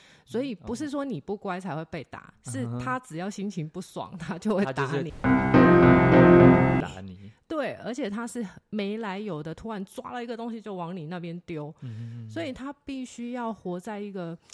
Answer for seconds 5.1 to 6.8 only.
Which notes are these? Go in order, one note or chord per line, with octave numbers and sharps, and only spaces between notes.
C2
C3 F3 C4 D#4
C2
C3 F3 C4 D#4
C2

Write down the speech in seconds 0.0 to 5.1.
所以不是说你不乖才会被打，嗯、是他只要心情不爽，他就会打你。